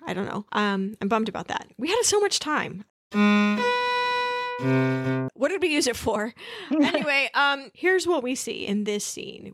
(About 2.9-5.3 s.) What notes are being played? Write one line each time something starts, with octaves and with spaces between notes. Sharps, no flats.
G#3
B4
C3